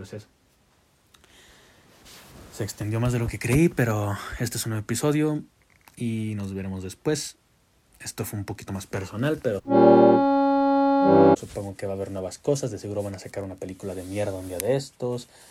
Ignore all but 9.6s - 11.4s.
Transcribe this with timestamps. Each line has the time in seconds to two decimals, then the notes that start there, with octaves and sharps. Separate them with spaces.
9.67 A#2 G3 C#4
11.02 G2 E3 G3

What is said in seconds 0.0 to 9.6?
es eso. Se extendió más de lo que creí, pero este es un nuevo episodio y nos veremos después. Esto fue un poquito más personal, pero